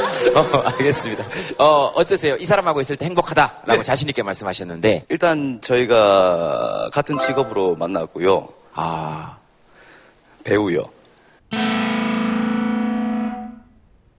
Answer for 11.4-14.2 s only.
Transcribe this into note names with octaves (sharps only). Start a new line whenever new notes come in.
A3 B3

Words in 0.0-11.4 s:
어, 알겠습니다. 어, 어떠세요? 이 사람하고 있을 때 행복하다라고 네. 자신있게 말씀하셨는데, 일단 저희가 같은 직업으로 만났고요. 아, 배우요.